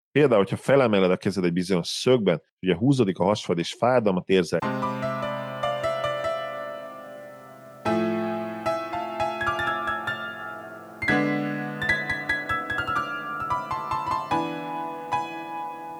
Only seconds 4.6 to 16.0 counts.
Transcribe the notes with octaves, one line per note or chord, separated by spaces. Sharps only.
C3 G#3 C4 A5 C6
B5 D6
E5
D5
D5 F5
E5
D5
E5
A2 F3 A3 E5 G#5
E5 G#5
F5 A5
E5 G#5
G#6
D6 F6
A6
E6 G#6
E6 G#6
F6 A6
C7
D3 G#3 B3 D4 G#6 B6
A6
G#6 B6
G#6 B6
G#6 B6
E6 G#6
G#6
F6
E6
D6 F6
E6
B5 D6
A5 C6
A5 C6
B5
A5 C6
E3 B3 D4 G#5 B5
G#5 B5